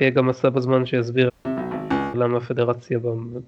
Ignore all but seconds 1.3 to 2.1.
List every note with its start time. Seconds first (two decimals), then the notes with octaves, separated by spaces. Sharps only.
1.45 C3
1.57 B1
1.71 G#1
1.90 C#2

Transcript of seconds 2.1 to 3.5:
למה הפדרציה,